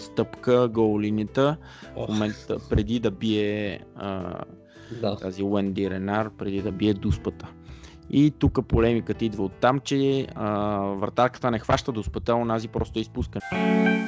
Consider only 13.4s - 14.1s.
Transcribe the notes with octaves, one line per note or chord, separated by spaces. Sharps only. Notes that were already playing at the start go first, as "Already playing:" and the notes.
Already playing: F5 G5
F#3 A3 C#4
G5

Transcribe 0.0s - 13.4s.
стъпка голините в момента преди да бие а, Да. тази Уенди Ренар, преди да бие дуспата. И тук полемиката идва от там, че а, вратарката не хваща дуспата, а онази просто изпуска,